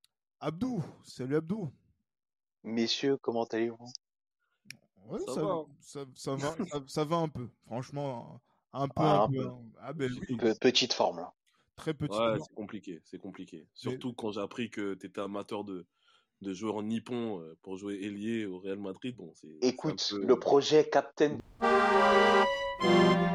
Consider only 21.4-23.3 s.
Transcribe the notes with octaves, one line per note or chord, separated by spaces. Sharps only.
G#3 A#3 G4
C#5 B5
B2 F3 G3 F4 C6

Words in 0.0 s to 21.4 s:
Abdou. Salut Abdou. Messieurs, comment allez-vous? Ouais, Ça ça, va. ça, ça va, ça, ça va un peu. Franchement, un peu, Ah, un peu. peu. hein. Ah ben oui, Pe- petite forme, là. très petit. Ouais, c'est compliqué, c'est compliqué. Mais- Surtout quand j'ai appris que tu étais amateur de, de joueurs nippons euh, pour jouer ailier au Real Madrid. Bon, c'est Écoute, peu- le projet Captain.